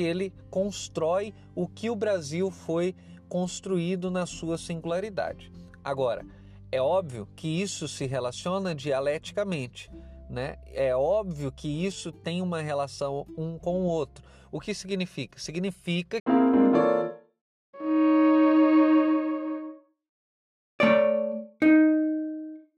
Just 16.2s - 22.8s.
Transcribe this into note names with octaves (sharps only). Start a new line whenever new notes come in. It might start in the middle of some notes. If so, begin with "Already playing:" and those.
A#3 C4 E4 G#4 A#4 F5
G3 G#3 A#3 C4 D4 F4
E3 A#3 F4 A4 C#5 D5
D#4 C#5
A3 C#5 D5
D#4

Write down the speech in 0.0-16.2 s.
ele constrói o que o Brasil foi construído na sua singularidade. Agora, é óbvio que isso se relaciona dialeticamente, né? É óbvio que isso tem uma relação um com o outro. O que significa? Significa